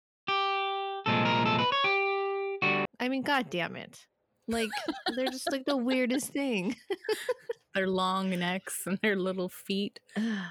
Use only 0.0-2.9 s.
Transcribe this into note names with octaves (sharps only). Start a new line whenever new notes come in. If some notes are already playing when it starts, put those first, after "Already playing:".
G4
C2 A#2 F3 G#3 A4
A#4
A4
B4
C#5
G4
D3 G3 F#4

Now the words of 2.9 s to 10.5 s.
I mean, god damn it. Like they're just like the weirdest thing. their long necks and their little feet.